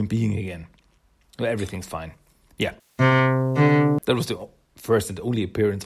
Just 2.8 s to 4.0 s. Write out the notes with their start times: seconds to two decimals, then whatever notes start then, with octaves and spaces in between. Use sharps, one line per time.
3.00 C3
3.56 D3